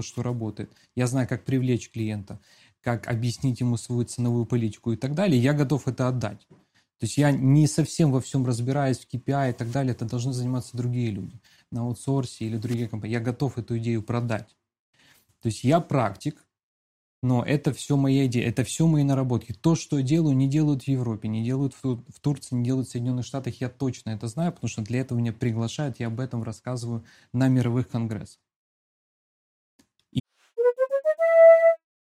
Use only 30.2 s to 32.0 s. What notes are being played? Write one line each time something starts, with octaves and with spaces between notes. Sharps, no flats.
A#4
B4
C5
C#5
D#5
E5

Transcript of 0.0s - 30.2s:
что работает, я знаю, как привлечь клиента, как объяснить ему свою ценовую политику и так далее, я готов это отдать. То есть я не совсем во всем разбираюсь в KPI и так далее, это должны заниматься другие люди на аутсорсе или другие компании. Я готов эту идею продать. То есть я практик, но это все моя идея, это все мои наработки. То, что я делаю, не делают в Европе, не делают в, в Турции, не делают в Соединенных Штатах. Я точно это знаю, потому что для этого меня приглашают, я об этом рассказываю на мировых конгрессах. И